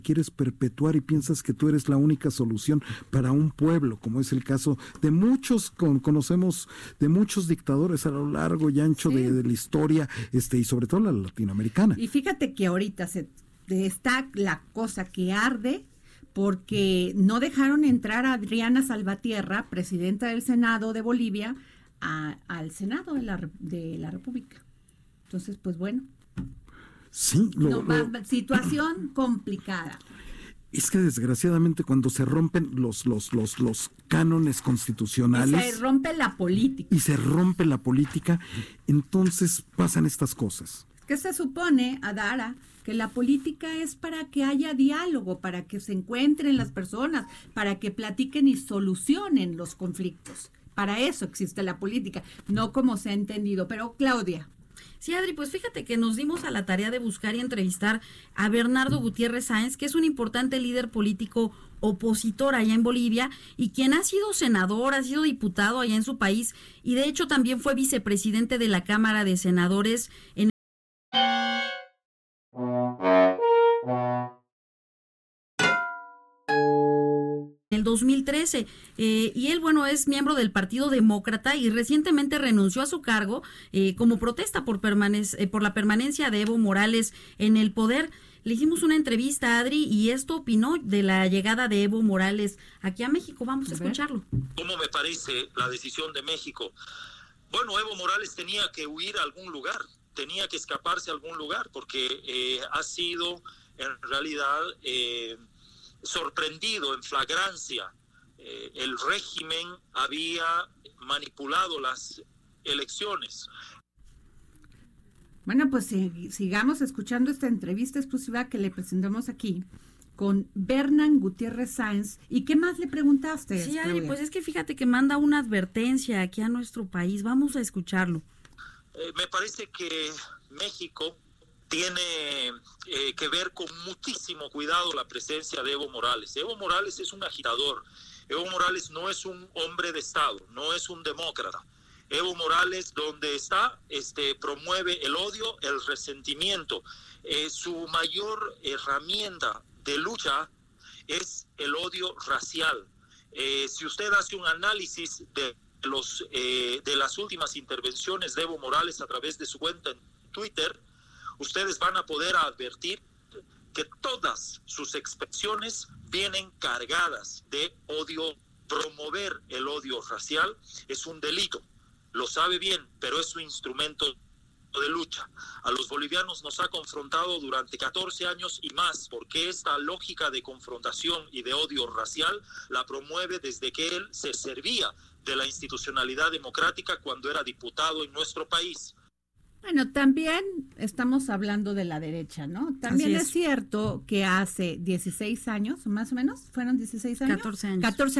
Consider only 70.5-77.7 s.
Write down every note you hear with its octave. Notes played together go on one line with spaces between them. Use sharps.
A#3 C5 C#5 F#5 G5
B2
F#2
A#4
B2
B4 F5
D3 G#5